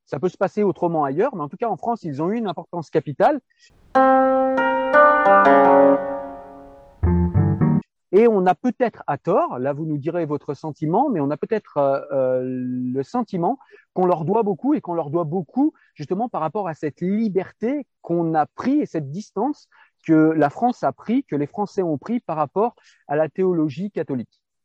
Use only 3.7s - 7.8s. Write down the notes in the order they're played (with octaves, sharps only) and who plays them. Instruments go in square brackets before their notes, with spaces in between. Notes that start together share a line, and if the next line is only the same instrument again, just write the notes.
[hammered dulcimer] C4
A#4
D4
G3
C#3
F#3
[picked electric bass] E2 F3
G2 D3 E3
D#3 F#3 G3 A#3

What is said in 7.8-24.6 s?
Et on a peut-être à tort, là vous nous direz votre sentiment, mais on a peut-être euh, euh, le sentiment qu'on leur doit beaucoup et qu'on leur doit beaucoup justement par rapport à cette liberté qu'on a pris et cette distance que la France a pris, que les Français ont pris par rapport à la théologie catholique.